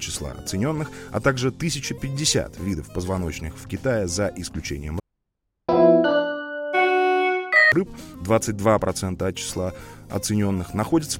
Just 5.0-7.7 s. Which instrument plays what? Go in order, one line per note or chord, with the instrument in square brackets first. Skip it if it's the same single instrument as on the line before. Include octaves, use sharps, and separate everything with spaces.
[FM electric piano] F3 B3 E4
D4 F#6
[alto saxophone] F#4
[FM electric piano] D#5 D#6 [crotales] A#6 B6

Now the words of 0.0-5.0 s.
числа оцененных, а также 1050 видов позвоночных в Китае за исключением